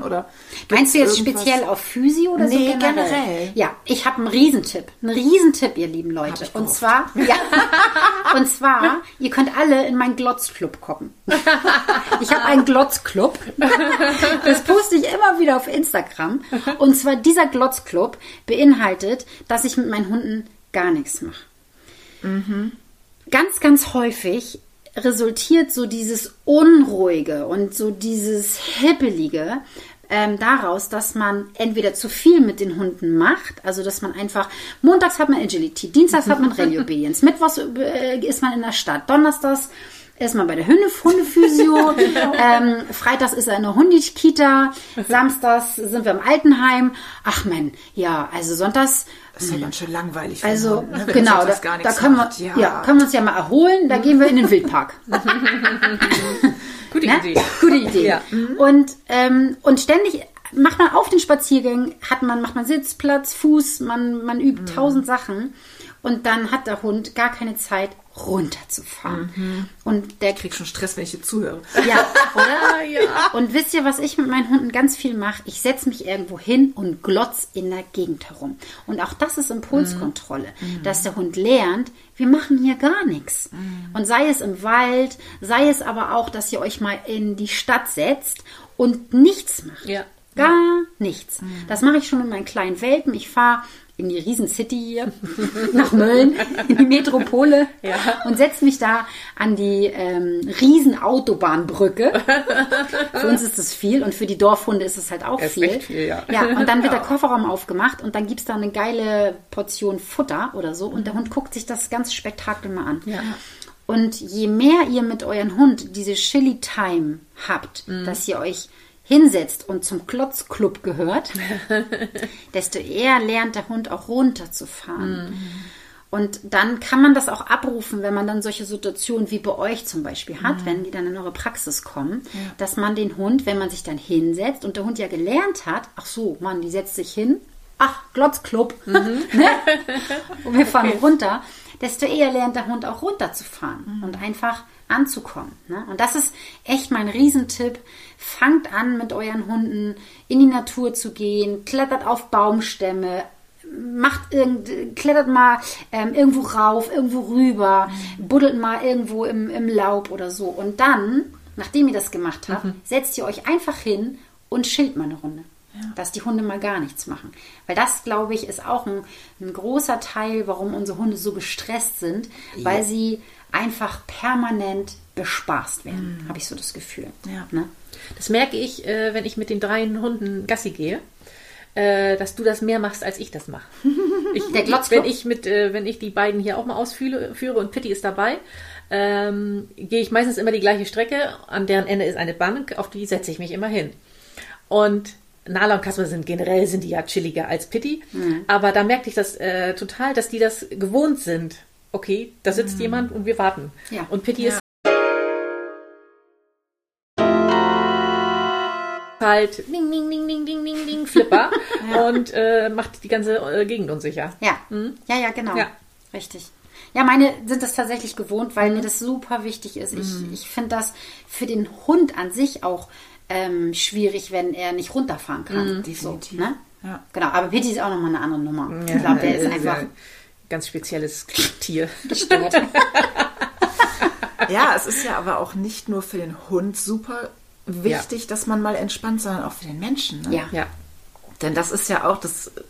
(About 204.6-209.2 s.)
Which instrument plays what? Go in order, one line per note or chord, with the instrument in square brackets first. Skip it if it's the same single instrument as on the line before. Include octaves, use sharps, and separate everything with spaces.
[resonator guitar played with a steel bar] D#4 F4 G#4 A#4 C#5 D#5
[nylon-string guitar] F2 A3 G4 [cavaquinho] E4 D#5 [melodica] F4 E5
[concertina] F#4 B5 [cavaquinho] C5 A#5